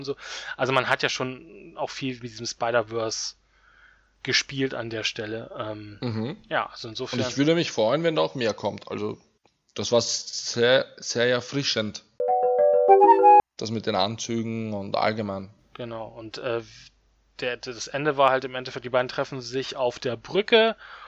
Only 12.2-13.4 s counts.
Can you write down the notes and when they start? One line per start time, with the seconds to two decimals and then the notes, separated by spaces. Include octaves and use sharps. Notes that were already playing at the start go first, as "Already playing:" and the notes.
Already playing: B4 D5
12.28 F#5
12.43 B4
12.59 D5
12.73 B4
12.88 G4 G5
13.00 G#5
13.04 E4 A#5
13.12 A5
13.19 B4 G#5